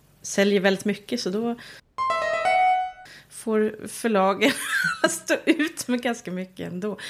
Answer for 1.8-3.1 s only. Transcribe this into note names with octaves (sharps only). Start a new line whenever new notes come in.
C6
E5
D#5
E5
F#5